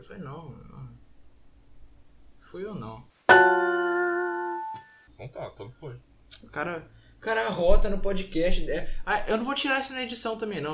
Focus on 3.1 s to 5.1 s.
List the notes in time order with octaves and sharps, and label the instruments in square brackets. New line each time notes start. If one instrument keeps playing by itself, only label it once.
[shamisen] F#3 [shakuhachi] F4 [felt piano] A5 F#6 A6